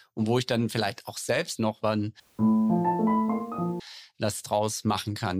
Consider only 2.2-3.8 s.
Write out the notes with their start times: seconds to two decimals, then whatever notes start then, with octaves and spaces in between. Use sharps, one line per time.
2.39 A2
2.70 F3
2.85 A5
2.99 A3
3.07 B5
3.28 A#3 C6
3.52 D#6
3.58 F3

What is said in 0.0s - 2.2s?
und wo ich dann vielleicht auch selbst noch